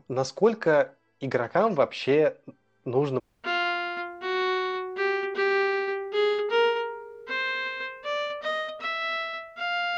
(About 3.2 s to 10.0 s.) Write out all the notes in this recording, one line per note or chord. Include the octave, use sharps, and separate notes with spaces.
F4
F#4
G4
G4
G#4
A#4
C5
D5
D#5
E5
F5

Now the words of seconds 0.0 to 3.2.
Насколько игрокам вообще нужно